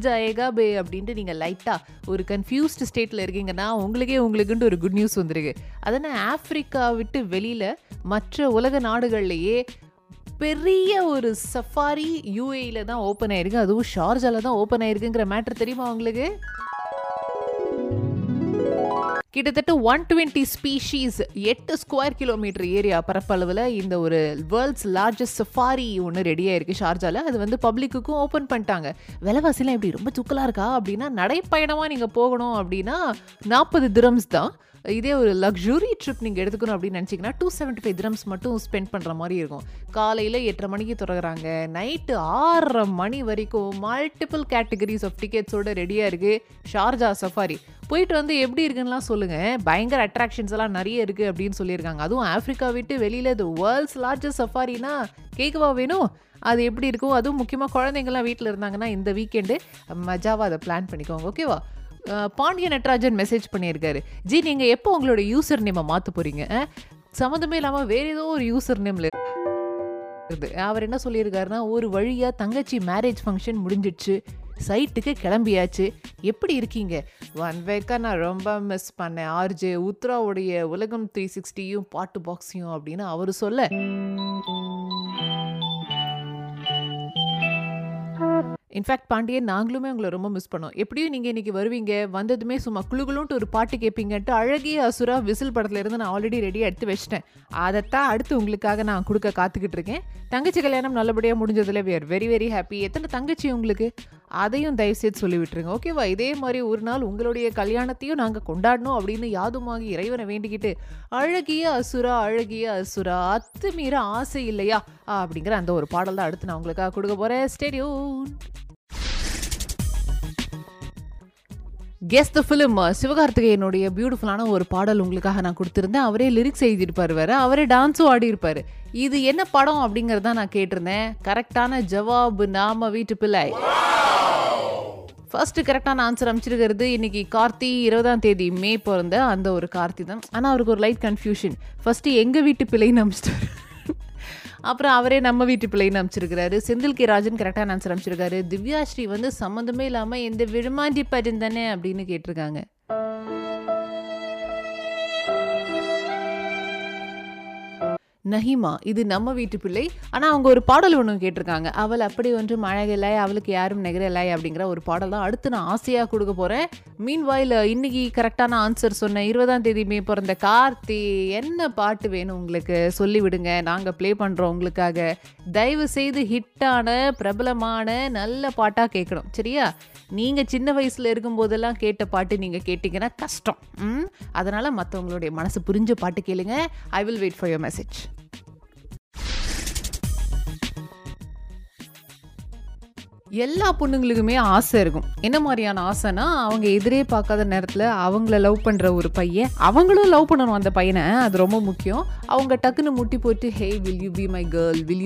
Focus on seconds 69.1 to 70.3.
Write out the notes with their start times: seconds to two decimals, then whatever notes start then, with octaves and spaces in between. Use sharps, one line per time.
69.13 B4 G5
69.36 F4
69.46 D5
69.57 B4
69.79 D5 G5
70.01 G5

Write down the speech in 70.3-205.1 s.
இருந்து. அவர் என்ன சொல்லியிருக்காருன்னா ஒரு வழியாக தங்கச்சி மேரேஜ் ஃபங்க்ஷன் முடிஞ்சிடுச்சு. சைட்டுக்கு கிளம்பியாச்சு. எப்படி இருக்கீங்க? ஒன் வேக்காக நான் ரொம்ப மிஸ் பண்ணேன். ஆர்ஜே உத்ராவுடைய உலகம் த்ரீ சிக்ஸ்டியும் பாட்டு பாக்ஸையும் அப்படின்னு அவர் சொல்ல. இன்ஃபேக்ட் பாண்டியன் நாங்களுமே உங்களை ரொம்ப மிஸ் பண்ணோம். எப்படியும் நீங்கள் இன்றைக்கி வருவீங்க வந்ததுமே சும்மா குழுகுலுன்ட்டு ஒரு பாட்டு கேட்பீங்கன்ட்டு அழகிய அசுரா விசில் படத்துலேருந்து நான் ஆல்ரெடி ரெடியாக எடுத்து வச்சிட்டேன். அதைத்தான் அடுத்து உங்களுக்காக நான் கொடுக்க காத்துக்கிட்டு இருக்கேன். தங்கச்சி கல்யாணம் நல்லபடியாக முடிஞ்சதில் we are very very happy எத்தனை தங்கச்சி உங்களுக்கு? அதையும் தயவுசெய்து சொல்லி விட்டுருங்க ஓகேவா இதே மாதிரி ஒரு நாள் உங்களுடைய கல்யாணத்தையும் நாங்கள் கொண்டாடணும் அப்படின்னு யாதுமாகி இறைவனை வேண்டிக்கிட்டு அழகிய அசுரா அழகிய அசுரா அத்துமீற ஆசை இல்லையா? அப்படிங்கிற அந்த ஒரு பாடல் தான் அடுத்து நான் உங்களுக்காக கொடுக்க போகிறேன் ஸ்டேடியூன் கெஸ் த ஃபிலிம் சிவகார்த்திகேயனுடைய பியூட்டிஃபுல்லான ஒரு பாடல் உங்களுக்காக நான் கொடுத்துருந்தேன். அவரே லிரிக்ஸ் எழுதியிருப்பார் வேறு. அவரே டான்ஸும் ஆடியிருப்பார். இது என்ன படம் அப்படிங்கிறத நான் கேட்டிருந்தேன். கரெக்டான ஜவாபு நாம வீட்டு பிள்ளை. ஃபர்ஸ்ட் கரெக்டான ஆன்சர் அமைச்சிருக்கிறது இன்னைக்கு கார்த்தி இருபதாம் தேதி மே பிறந்த அந்த ஒரு கார்த்தி தான். ஆனால் அவருக்கு ஒரு லைட் கன்ஃபியூஷன் ஃபர்ஸ்ட் எங்கள் வீட்டு பிள்ளைன்னு அமைச்சிட்டாரு. அப்புறம் அவரே நம்ம வீட்டு பிள்ளைன்னு அமைச்சிருக்கிறாரு செந்தில் கே. ராஜன் கரெக்டான ஆன்சர் அமைச்சிருக்காரு திவ்யா ஸ்ரீ வந்து சம்மந்தமே இல்லாமல் எந்த விழுமாண்டி பருந்தானே அப்படின்னு கேட்டிருக்காங்க. நஹிமா இது நம்ம வீட்டு பிள்ளை. ஆனால் அவங்க ஒரு பாடல் ஒன்று கேட்டிருக்காங்க. அவள் அப்படி ஒன்றும் அழகில்லை அவளுக்கு யாரும் நெகரலை அப்படிங்கிற ஒரு பாடல் தான் அடுத்து நான் ஆசையாக கொடுக்க போகிறேன் மீன் வாயில் இன்னைக்கு கரெக்டான ஆன்சர் சொன்னேன் இருபதாம் தேதி மே பிறந்த கார்த்தி என்ன பாட்டு வேணும் உங்களுக்கு? சொல்லிவிடுங்க. நாங்கள் ப்ளே பண்ணுறோம் உங்களுக்காக. தயவு செய்து ஹிட்டான பிரபலமான நல்ல பாட்டாக கேட்கணும். சரியா? நீங்கள் சின்ன வயசில் இருக்கும்போதெல்லாம் கேட்ட பாட்டு நீங்கள் கேட்டிங்கன்னா கஷ்டம். ம்? அதனால் மற்றவங்களுடைய மனசு புரிஞ்ச பாட்டு கேளுங்க. I will wait for your message எல்லா பொண்ணுங்களுக்குமே ஆசை இருக்கும். என்ன மாதிரியான ஆசைனா அவங்க எதிரே பார்க்காத நேரத்தில் அவங்கள லவ் பண்ணுற ஒரு பையன் அவங்களும் லவ் பண்ணணும் அந்த பையனை அது ரொம்ப முக்கியம். அவங்க டக்குன்னு முட்டி போட்டு hey will you be my girl will